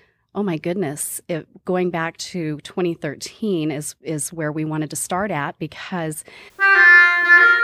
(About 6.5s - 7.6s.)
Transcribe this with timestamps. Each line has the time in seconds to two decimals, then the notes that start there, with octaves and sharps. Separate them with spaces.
6.60 G4
6.75 F4
7.23 F4
7.39 A#4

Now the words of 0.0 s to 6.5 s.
oh my goodness, it, going back to 2013 is is where we wanted to start at because